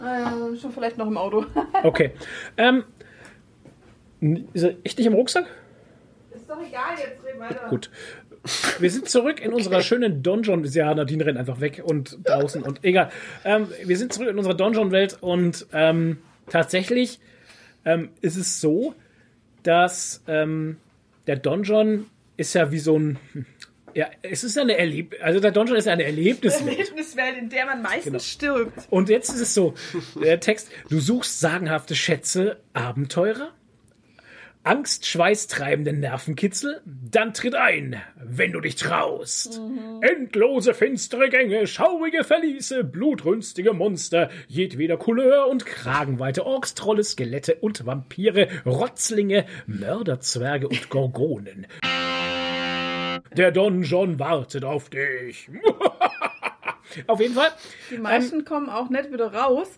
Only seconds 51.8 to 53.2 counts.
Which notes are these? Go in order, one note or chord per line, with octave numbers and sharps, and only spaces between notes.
F3 C4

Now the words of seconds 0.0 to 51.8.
Ah ja, schon vielleicht noch im Auto. Okay. Ähm, ist er echt nicht im Rucksack? ist doch egal, jetzt reden weiter. Gut. Wir sind zurück in unserer schönen Donjon. Ja, Nadine rennt einfach weg und draußen und egal. Ähm, wir sind zurück in unserer Donjon-Welt und ähm, tatsächlich ähm, ist es so, dass ähm, der Donjon ist ja wie so ein. Ja, es ist ja eine Erleb also der Donjon ist ja eine Erlebniswelt. Erlebniswelt, in der man meistens Genau. stirbt. Und jetzt ist es so, der Text, du suchst sagenhafte Schätze, Abenteurer, Angst, schweißtreibende Nervenkitzel, dann tritt ein, wenn du dich traust. Endlose finstere Gänge, schaurige Verliese, blutrünstige Monster, jedweder Couleur und Kragenweite, Orks, Trolle, Skelette und Vampire, Rotzlinge, Mörderzwerge und Gorgonen.